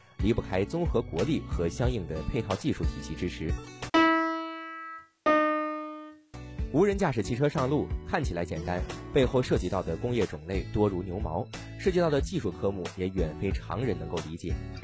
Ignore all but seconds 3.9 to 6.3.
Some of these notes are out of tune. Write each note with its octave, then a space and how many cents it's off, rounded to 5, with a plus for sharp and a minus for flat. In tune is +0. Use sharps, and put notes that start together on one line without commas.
E4 -25
D#4 -30